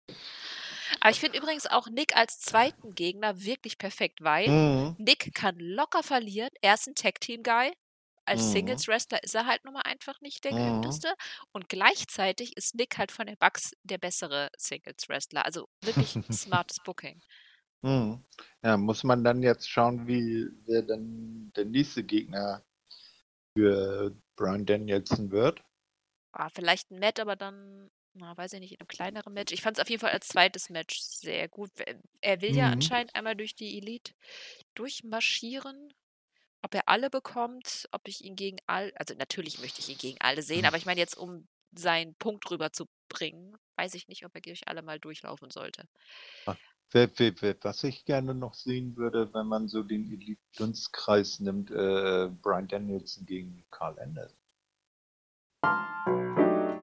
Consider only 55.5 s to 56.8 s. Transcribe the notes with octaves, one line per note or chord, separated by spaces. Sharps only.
A5 A#5 C6 D6 F6
B1
F#3 A3 D4 D#4 G4